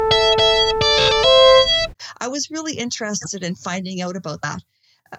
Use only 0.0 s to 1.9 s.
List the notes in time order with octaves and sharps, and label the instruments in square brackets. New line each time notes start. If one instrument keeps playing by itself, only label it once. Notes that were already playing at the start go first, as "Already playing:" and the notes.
Already playing: [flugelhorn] A4
[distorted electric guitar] E5
E5
D5
C5
D5
[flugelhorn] C5 [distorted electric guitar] E5